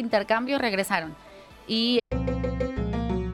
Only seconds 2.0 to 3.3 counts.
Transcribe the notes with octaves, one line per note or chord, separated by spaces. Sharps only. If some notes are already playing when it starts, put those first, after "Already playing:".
C2 A#2 F3 C4
C4
C4
C4
C2 A#2 F3 G#3
A#3
F#3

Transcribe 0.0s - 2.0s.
de intercambio y regresaron. Y